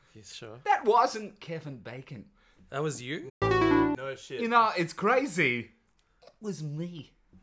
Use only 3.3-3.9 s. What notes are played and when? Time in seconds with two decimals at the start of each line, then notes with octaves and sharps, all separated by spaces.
3.42 A1 A2 E3 G4
3.51 F#4
3.61 E4
3.71 D4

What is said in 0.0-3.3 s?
Yeah, sure. That wasn't Kevin Bacon. That was you.